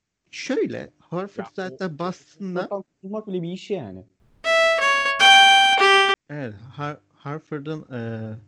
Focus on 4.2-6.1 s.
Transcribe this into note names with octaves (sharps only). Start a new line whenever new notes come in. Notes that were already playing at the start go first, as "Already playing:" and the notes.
E5
C#5
G5
G4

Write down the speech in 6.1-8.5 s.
Evet, Har- Harford'un e,